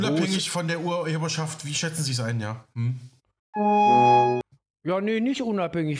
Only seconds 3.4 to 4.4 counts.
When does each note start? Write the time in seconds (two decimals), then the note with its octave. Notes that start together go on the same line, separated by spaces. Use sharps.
3.56 G#3 G#5
3.86 B2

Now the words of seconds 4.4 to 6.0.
Ja, nee, nicht unabhängig